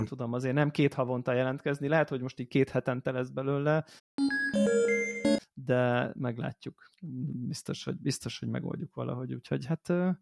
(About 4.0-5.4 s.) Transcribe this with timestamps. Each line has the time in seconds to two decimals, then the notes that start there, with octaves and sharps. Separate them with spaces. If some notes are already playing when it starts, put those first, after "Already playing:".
4.18 C#4
4.30 G#6
4.54 G#3 C#5
4.67 A#4
4.88 C7
5.25 A3 D4 C#5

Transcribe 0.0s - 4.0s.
tudom, azért nem két havonta jelentkezni. Lehet, hogy most így két hetente lesz belőle,